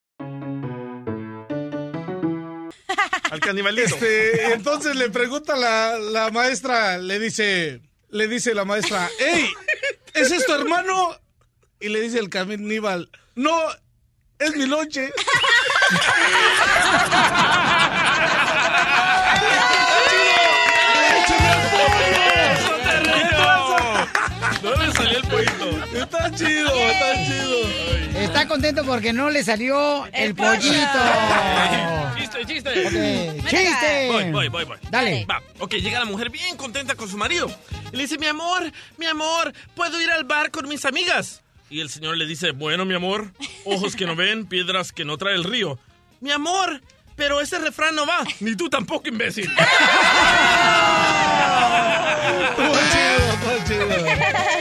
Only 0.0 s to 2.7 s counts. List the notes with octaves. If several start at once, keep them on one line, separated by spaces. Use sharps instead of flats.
C#3 C#4
C#3 C#4
B2 B3
A2 A3
D3 D4
D3 D4
E3 E4
F#3 F#4
E3 E4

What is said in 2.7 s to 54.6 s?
Al canibalito. Este, entonces le pregunta la, la maestra, le dice, le dice la maestra, ¡Ey! ¿Ese es tu hermano? Y le dice el caníbal, no, es mi lonche. Está chido, está chido. Está contento porque no le salió el, pollito. Chiste, chiste. Ok, ¡Chiste! Voy, voy, voy, voy. Dale. Va, ok, llega la mujer bien contenta con su marido. Y le dice, mi amor, mi amor, ¿puedo ir al bar con mis amigas? Y el señor le dice, bueno, mi amor, ojos que no ven, piedras que no trae el río. Mi amor, pero ese refrán no va. Ni tú tampoco, imbécil. Estuvo chido, estuvo chido.